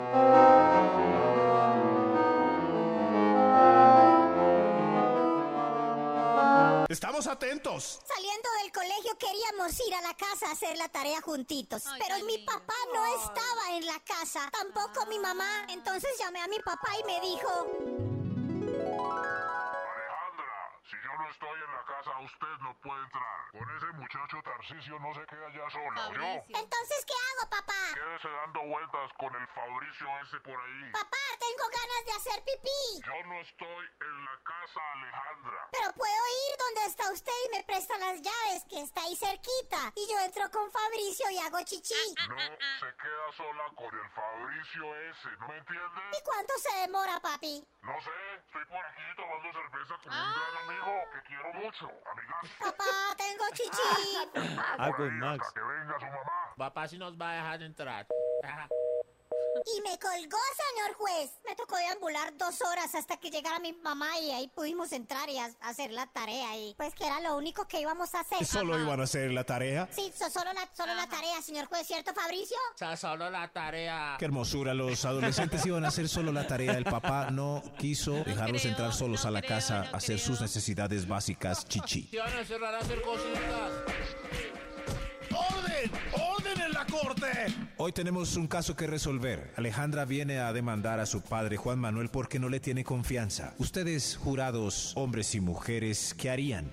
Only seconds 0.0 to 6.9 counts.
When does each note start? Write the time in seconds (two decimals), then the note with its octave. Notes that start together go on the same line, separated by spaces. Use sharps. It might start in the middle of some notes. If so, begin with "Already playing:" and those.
Already playing: B2
0.13 C4
0.33 D#4
0.52 F2
0.72 F#3
0.93 F2
1.12 B2
1.33 A#3
1.53 B2
1.73 A2
1.93 B3
2.13 D#4
2.33 F2
2.53 E3
2.73 A3
2.94 G#2
3.13 G#3
3.34 C4
3.54 A#2
3.74 C4
3.95 E4
4.14 F2
4.34 F3
4.55 G#3
4.74 D#3
4.94 B3
5.14 E4
5.35 D3
5.55 A#3
5.75 D3
5.95 D3
6.15 A#3
6.36 C#4
6.55 D#3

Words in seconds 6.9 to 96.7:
Estamos atentos. Saliendo del colegio queríamos ir a la casa a hacer la tarea juntitos. pero mi papá no estaba en la casa, tampoco mi mamá. Entonces llamé a mi papá y me dijo... no estoy en la casa, usted no puede entrar. Con ese muchacho Tarcisio no se queda ya sola, ¿oyó? Entonces, ¿qué hago, papá? Quédese dando vueltas con el Fabricio ese por ahí. Papá, tengo ganas de hacer pipí. Yo no estoy en la casa, Alejandra. Pero puedo ir donde está usted y me presta las llaves, que está ahí cerquita. Y yo entro con Fabricio y hago chichi. No se queda sola con el Fabricio ese, ¿no me entiendes? ¿Y cuánto se demora, papi? No sé, estoy por aquí tomando cerveza con un gran amigo que quiero mucho, amigas. Papá, tengo chichi. Ah, con Max. Que venga su mamá. Papá si nos va a dejar entrar. Y me colgó, señor juez. Me tocó deambular dos horas hasta que llegara mi mamá y ahí pudimos entrar y a- hacer la tarea. Y pues que era lo único que íbamos a hacer. ¿Solo iban a hacer la tarea? Sí, so- solo, la, solo la tarea, señor juez, ¿cierto, Fabricio? O sea, solo la tarea. Qué hermosura, los adolescentes iban a hacer solo la tarea. El papá no quiso dejarlos entrar solos a la casa a hacer sus necesidades básicas, chichi. Van a hacer cositas. ¡Orden! ¡Orden en la corte! Hoy tenemos un caso que resolver. Alejandra viene a demandar a su padre Juan Manuel porque no le tiene confianza. Ustedes, jurados, hombres y mujeres, ¿qué harían?